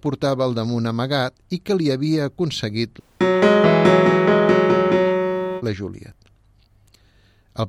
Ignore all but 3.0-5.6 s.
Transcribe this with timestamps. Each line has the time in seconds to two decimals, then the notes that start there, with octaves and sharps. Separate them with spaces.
3.21 F#3
3.42 G#3
3.64 E3
3.85 F#3
4.06 F#3
4.27 G#3
4.49 F#3
4.70 F#3
4.92 F#3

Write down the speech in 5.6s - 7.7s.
la Juliet. El